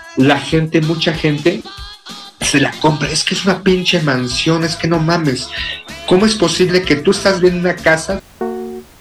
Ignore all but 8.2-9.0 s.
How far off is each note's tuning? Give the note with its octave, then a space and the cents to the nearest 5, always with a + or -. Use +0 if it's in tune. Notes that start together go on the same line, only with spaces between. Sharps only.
A#3 -35 F#4 +0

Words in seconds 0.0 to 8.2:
la gente, mucha gente se la compra. Es que es una pinche mansión, es que no mames. ¿Cómo es posible que tú estás viendo una casa?